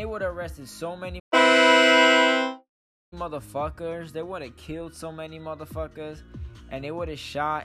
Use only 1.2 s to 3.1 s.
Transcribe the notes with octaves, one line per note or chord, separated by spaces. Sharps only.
C4 E4 B4